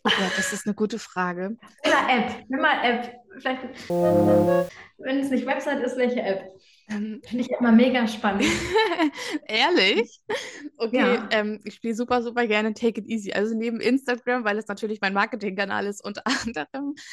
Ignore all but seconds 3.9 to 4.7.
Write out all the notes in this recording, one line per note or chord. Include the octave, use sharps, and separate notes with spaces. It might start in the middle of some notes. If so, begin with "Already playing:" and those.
Already playing: F3
G#2 D#5
D#5
C#5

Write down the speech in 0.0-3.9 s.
Gott, das ist eine gute Frage. Oder App. Nimm mal App. Vielleicht,